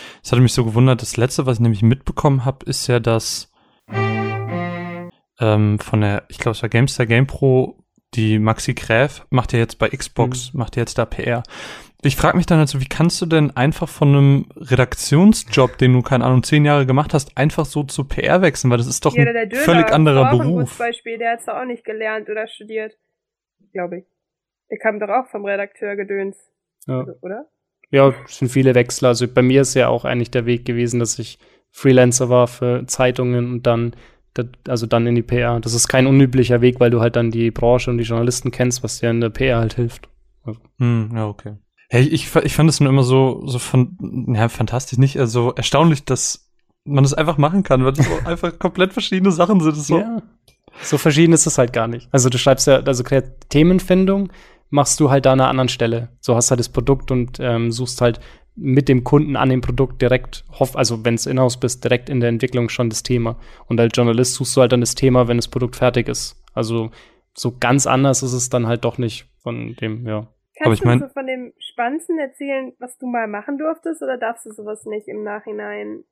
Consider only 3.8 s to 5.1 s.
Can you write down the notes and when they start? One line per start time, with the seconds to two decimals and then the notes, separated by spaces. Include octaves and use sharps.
3.90 A2 G4
4.50 F3